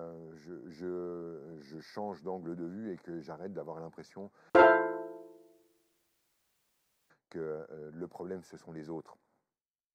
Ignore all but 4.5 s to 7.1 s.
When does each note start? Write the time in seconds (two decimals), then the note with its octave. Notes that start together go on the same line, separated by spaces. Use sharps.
4.55 E4 F4 A4 C5 E5 F5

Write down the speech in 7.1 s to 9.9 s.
que le problème ce sont les autres,